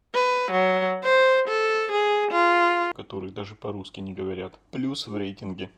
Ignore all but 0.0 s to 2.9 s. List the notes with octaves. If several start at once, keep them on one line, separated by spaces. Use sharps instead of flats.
B4
F#3
C5
A4
G#4
F4